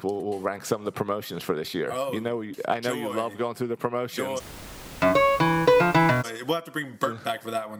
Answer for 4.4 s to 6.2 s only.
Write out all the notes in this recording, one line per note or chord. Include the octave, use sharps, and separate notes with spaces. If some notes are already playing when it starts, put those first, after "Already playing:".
F#2
C#5
E3
B4
F3
E3
B2